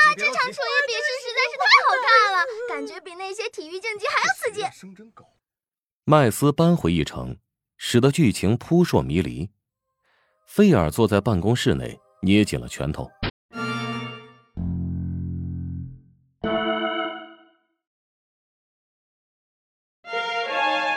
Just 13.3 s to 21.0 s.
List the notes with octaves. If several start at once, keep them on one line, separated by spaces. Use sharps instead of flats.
B2 A#3 A4 D6 F6
F1
A3 E4 F#5
A#4 F5
D#4 C#5 F5 G#5 A5